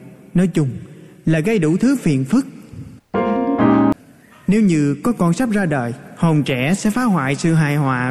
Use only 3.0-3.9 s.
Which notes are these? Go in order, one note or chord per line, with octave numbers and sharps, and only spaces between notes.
G3 A#3 F4 C5
G#3
C4
C#4
A#2 G#3 C#4 D#4 G4